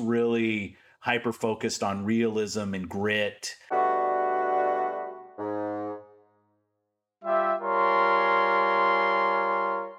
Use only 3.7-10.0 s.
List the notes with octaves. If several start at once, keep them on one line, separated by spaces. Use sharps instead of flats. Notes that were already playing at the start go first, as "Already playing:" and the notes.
B2 G3 A3 D4 F#4
G#2
G3 F4 G4 E5
G3 F4 A#4 C#5 G#5 C6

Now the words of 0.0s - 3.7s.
really hyper focused on realism and grit